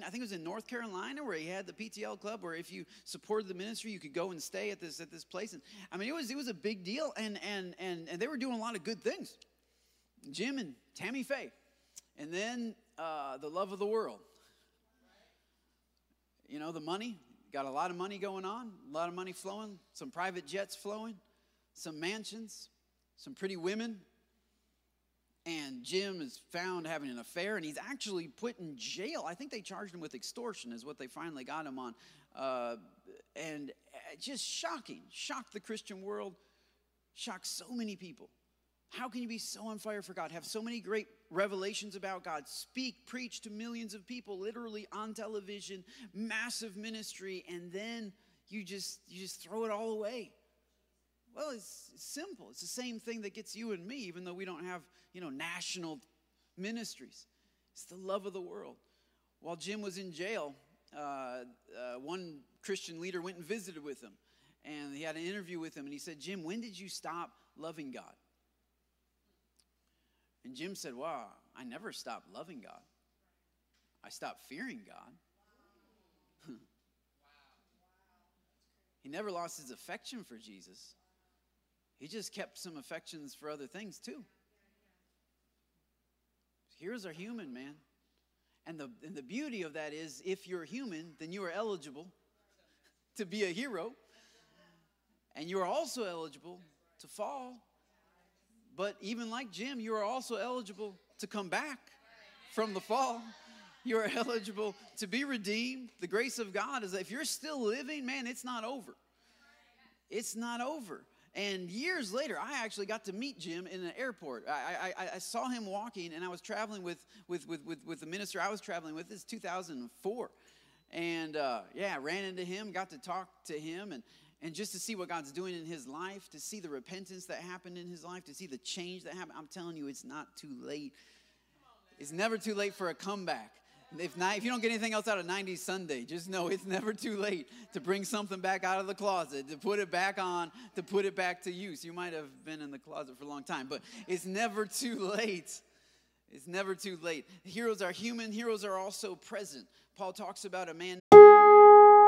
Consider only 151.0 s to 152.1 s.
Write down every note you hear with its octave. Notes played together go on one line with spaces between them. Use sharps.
G#4